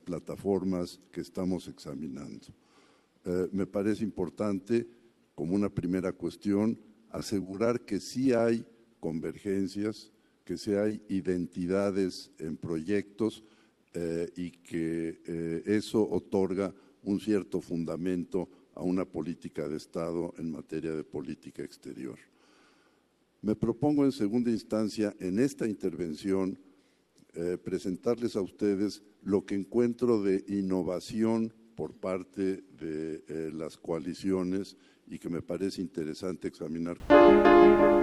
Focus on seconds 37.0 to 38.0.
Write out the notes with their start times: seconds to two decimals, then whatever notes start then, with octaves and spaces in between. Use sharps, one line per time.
37.10 D4 F4 G#4
37.28 G#3
37.45 D4 F4 G#4
37.62 G#3
37.79 D4 F4 G#4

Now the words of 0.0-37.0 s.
plataformas que estamos examinando. Eh, me parece importante, como una primera cuestión, asegurar que sí hay convergencias, que sí hay identidades en proyectos y que eso otorga un cierto fundamento a una política de Estado en materia de política exterior. Me propongo en segunda instancia, en esta intervención, eh, presentarles a ustedes lo que encuentro de innovación por parte de eh, las coaliciones y que me parece interesante examinar